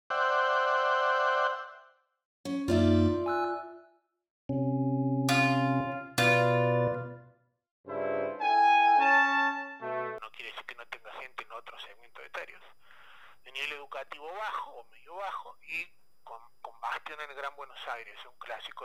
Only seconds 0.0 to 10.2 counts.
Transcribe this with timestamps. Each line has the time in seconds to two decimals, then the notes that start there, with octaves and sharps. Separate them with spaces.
0.10 C5 D5 E5 F#5 G5
2.45 C#4
2.68 F#2 A#3 D#4 F4 D5 E5
3.26 G#5 E6 F#6
4.49 C3 C#4
5.29 F4
6.18 B2 F4 B4 D5
7.87 G2 C#3 E4 F4 C5
8.40 E4 A4 G5 G#5
8.99 C#4 A5
9.81 B2 A3